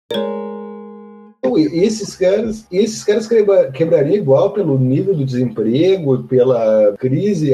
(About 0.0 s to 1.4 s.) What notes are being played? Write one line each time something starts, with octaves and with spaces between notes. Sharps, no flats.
G#3 A#4 C#5 D5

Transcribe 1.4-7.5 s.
Não, e esses caras, esses caras quebra- quebrariam igual pelo nível do desemprego, pela crise,